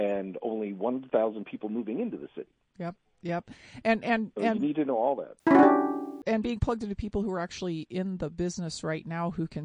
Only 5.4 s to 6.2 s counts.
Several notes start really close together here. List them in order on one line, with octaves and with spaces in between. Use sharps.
E4 C#4 F#4 D4 G4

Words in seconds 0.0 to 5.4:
and only 1,000 people moving into the city. Yep. Yep. And and so and you need to know all that.